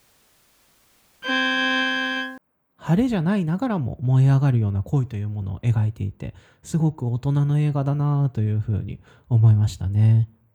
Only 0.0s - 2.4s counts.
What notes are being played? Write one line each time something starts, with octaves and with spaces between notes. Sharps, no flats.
C4 G6 G#6